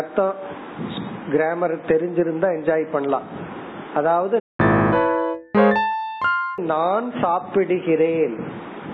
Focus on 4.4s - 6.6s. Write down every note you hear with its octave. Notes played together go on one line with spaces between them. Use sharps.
G#1 A#2 G#3 E4 A6
E4 B4 C#5 A5
G#3 G#4 A#4 C5 C#5 F5
A5 A6
C6 F6